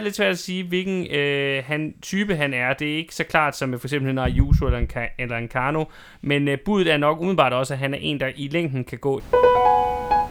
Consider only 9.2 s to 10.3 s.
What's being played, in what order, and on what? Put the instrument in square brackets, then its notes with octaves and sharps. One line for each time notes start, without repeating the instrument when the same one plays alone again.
[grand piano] B4
B4
F#5
G#5
G#5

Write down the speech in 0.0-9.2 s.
lidt svært at sige, hvilken øh, han, type han er. Det er ikke så klart som med for eksempel en Ayuso eller en, eller en Kano, men øh, budet er nok umiddelbart også, at han er en, der i længden kan gå